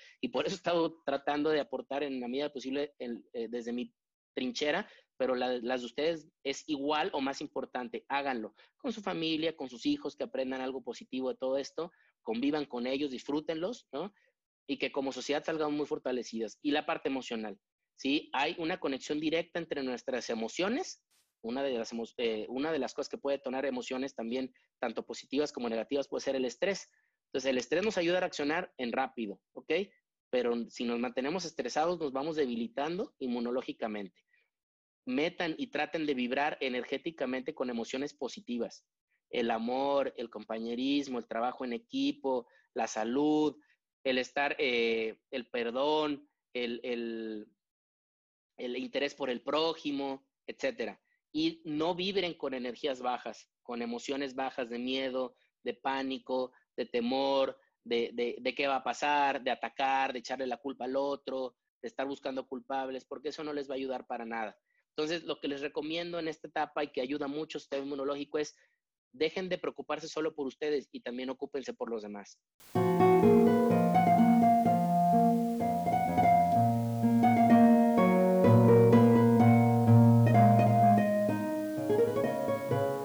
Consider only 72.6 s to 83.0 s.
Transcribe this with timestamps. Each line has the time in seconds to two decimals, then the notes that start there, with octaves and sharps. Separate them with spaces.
72.75 F3 F#4
73.00 F#4
73.23 A#3 G#4
73.47 B4
73.70 F3 D#5
73.94 F#5
74.07 F5
74.18 A#3 F#5
74.42 F5
74.65 F3 F5
75.12 A#3
75.60 F2 F5
75.86 F5
75.92 F#5
76.08 F2
76.17 F#5
76.23 F5
76.55 A#2
77.03 A#3
77.23 F#5
77.36 F5
77.50 A#3 D#5
77.97 F#3 C#5
78.44 A#2 B4
78.68 A#4
78.92 A#3 B4
79.15 B4
79.39 A#2 F#5
79.87 A#2
80.26 D#5
80.34 G#3 F5
80.59 D#5
80.66 F5
80.82 G#3
80.98 D#5
81.29 D#4 D#5
81.77 C#3
81.89 G#4
81.98 A#4
82.07 B4
82.16 C#5
82.24 C#3 D#5
82.48 C#5
82.71 C#3 B4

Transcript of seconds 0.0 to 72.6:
y por eso he estado tratando de aportar en la medida posible eh, desde mi trinchera pero las de ustedes es igual o más importante. Háganlo con su familia, con sus hijos, que aprendan algo positivo de todo esto, convivan con ellos, disfrútenlos, ¿no? Y que como sociedad salgan muy fortalecidas. Y la parte emocional, ¿sí? Hay una conexión directa entre nuestras emociones. Una de, las, eh, una de las cosas que puede detonar emociones también, tanto positivas como negativas, puede ser el estrés. Entonces, el estrés nos ayuda a reaccionar en rápido, ¿ok? Pero si nos mantenemos estresados, nos vamos debilitando inmunológicamente metan y traten de vibrar energéticamente con emociones positivas. El amor, el compañerismo, el trabajo en equipo, la salud, el estar, eh, el perdón, el, el, el interés por el prójimo, etcétera. Y no vibren con energías bajas, con emociones bajas de miedo, de pánico, de temor, de, de, qué va a pasar, de atacar, de echarle la culpa al otro, de estar buscando culpables, porque eso no les va a ayudar para nada. Entonces, lo que les recomiendo en esta etapa y que ayuda mucho sistema inmunológico es dejen de preocuparse solo por ustedes y también ocúpense por los demás.